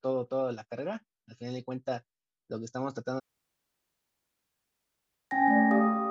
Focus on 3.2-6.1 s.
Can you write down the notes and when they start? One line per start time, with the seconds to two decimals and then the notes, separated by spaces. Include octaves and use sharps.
5.31 C#4 G5 G#5 A#6
5.48 A3 D5
5.71 G4 D5 F5 D#6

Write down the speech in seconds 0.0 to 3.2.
todo, toda la carrera. Al final de cuentas, lo que estamos tratando